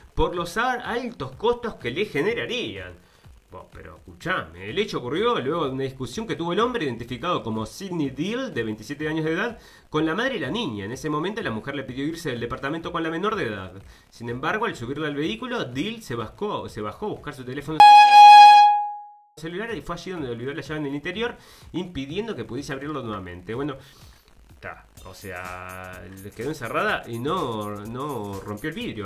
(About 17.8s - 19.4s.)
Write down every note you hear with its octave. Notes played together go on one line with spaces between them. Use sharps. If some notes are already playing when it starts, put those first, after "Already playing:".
Already playing: G#5
G#5